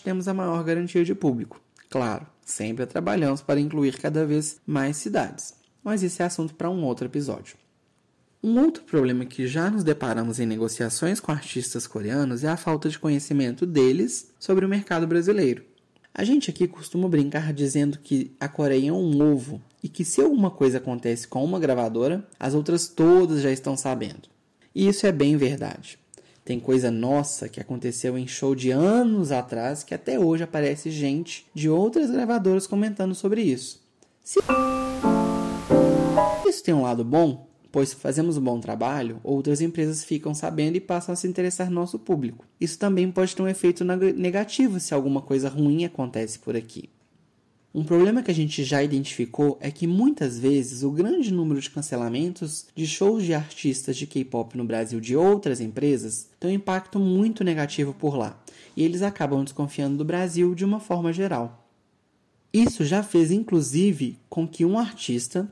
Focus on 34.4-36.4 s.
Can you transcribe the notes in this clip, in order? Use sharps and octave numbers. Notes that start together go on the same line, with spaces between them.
C4 D6 E7
F3 A3 C#4
D2 E3 C4 D4 G4 C5
D5 D#5 G#5 B5